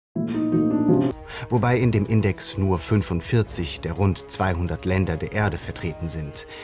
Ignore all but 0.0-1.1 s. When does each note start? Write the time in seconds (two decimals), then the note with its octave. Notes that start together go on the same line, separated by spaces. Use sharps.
0.15 A#2 F3 A3 E4
0.34 D#4
0.52 A#2 F3 A3 D#4
0.71 D4
0.88 C3 F3 C#4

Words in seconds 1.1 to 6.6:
Wobei in dem Index nur 45 der rund 200 Länder der Erde vertreten sind,